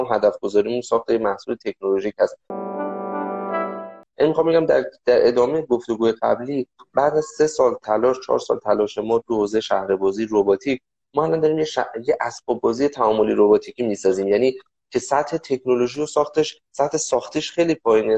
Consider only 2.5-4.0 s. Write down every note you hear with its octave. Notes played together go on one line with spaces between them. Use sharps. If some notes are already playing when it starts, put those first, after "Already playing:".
Already playing: B1 A2 G3 B3
D4
D4
E4